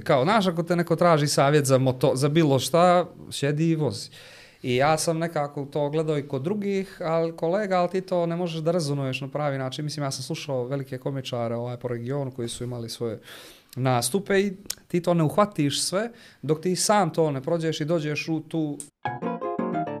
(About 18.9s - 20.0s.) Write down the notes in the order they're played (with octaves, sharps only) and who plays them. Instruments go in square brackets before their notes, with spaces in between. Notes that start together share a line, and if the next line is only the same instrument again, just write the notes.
[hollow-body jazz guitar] C#2 B2 F#5 G#5
F3 A#3 C4 C#4 B4
F4 G#4 C5
F#3 G#3 A#3 C#4 D#4 C5
D#2 E3 G3 D#4 F5
A2 D3 D5 A5 A#5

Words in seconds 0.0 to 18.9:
Kao, znaš ako te neko traži savjet za, moto, za bilo šta, sjedi i vozi. I ja sam nekako to gledao i kod drugih, ali kolega, ali ti to ne možeš da rezonuješ na pravi način. Mislim, ja sam slušao velike komičare ovaj, po regionu koji su imali svoje nastupe i ti to ne uhvatiš sve dok ti sam to ne prođeš i dođeš u tu situaciju.